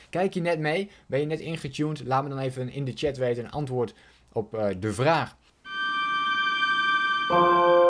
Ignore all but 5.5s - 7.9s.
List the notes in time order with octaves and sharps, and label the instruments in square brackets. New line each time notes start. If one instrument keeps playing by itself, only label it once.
[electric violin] D6 G6
[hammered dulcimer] F3 C5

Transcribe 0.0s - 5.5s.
Kijk je net mee? Ben je net ingetuned? Laat me dan even in de chat weten een antwoord op uh, de vraag.